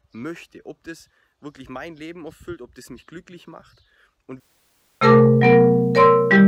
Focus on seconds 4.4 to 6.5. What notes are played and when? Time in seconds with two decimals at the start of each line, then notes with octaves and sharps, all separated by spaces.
5.01 C3 A3 G#4 A#4 A5 D6
5.41 F#3 B3 A#4
5.95 A#4 C#5 D5 C6 E6
6.31 D#3 G3 E4 G4